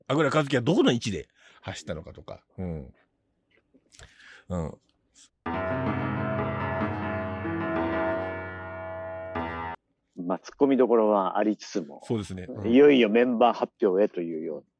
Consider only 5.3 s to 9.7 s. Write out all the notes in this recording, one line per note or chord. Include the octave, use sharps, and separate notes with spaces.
E2
F#2
C3
G#2
G#2
F#2
E2
F#2
G#2
F#2
E3
F#2
E2
F#2
E2